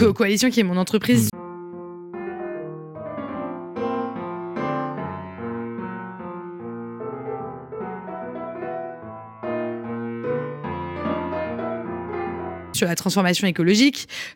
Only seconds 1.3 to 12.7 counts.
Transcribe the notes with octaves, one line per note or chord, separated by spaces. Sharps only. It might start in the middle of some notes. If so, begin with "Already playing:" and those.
F3
F3
G3 F4
F#4
D#4 F4
D#3
A2 D#4
D4
C#4
C4 D4
F3
A2 A#3 C4
F3
D3 C4 D4
F#2
A#2
F#3
F3
A#2
C3 A4
G#4
G4 A4
E2
A4
F#3 F#4 G#4
E4 F#4
B2
E4 F#4
F4
E3 E4 F#4
A2
A#2 D#4 F4
A#2
D3 B3
F2
D4
F3 C#4 D#4
D#4 F4
A#2
E4 F#4
F2 F4 G4
G#4
F4 G4
F2
E4 F#4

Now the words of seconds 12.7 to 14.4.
sur la transformation écologique.